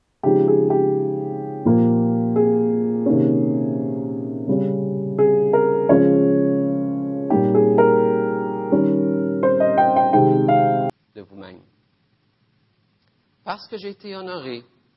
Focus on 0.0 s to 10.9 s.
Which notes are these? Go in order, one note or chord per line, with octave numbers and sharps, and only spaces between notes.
C#3 F3 G#3 D#4 G4
G#4
G4
A#2 F3 A#3
G#4
C3 D#3 A#3 C#4
C#3 G3 C#4
G#4
A#4
C#3 F3 G#3 C#4 C#5
A#2 G3 A#3 D#4 G4
G#4
A#4
D#3 G3 C#4
C5
D#5
G5
G5
C3 D#3 G#3 G5
F5